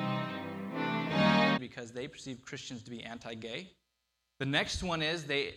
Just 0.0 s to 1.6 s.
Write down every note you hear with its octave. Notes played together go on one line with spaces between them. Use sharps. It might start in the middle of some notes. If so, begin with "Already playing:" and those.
Already playing: C3 E3 G3 C4 D#4
G2 E3 G3
C3 E3 A3 D4
F#2 D#3 G3 A#3 C#4 D#4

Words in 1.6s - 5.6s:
because they perceive Christians to be anti gay. The next one is they